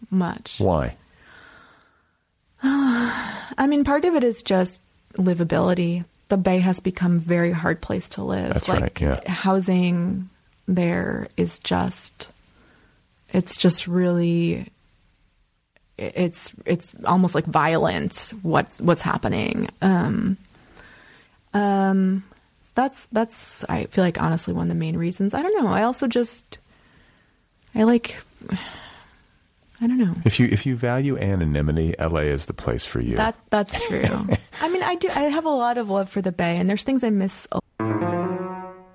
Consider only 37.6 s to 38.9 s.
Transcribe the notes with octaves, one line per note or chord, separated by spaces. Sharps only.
A2
G#2
F3
F3
F#3